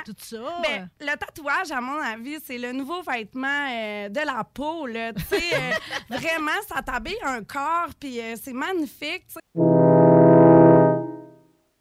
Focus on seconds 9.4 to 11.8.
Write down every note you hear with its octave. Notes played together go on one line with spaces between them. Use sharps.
C3 E3 D#4 E4 G#4